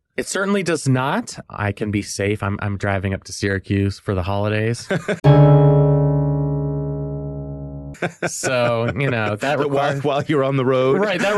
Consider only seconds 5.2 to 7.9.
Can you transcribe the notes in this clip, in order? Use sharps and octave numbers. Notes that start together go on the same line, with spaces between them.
C#2 D3 G#5 C#7